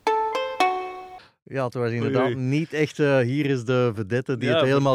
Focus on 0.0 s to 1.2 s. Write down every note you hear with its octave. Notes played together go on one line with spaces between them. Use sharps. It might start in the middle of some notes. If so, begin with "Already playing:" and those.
A4
C5
F#4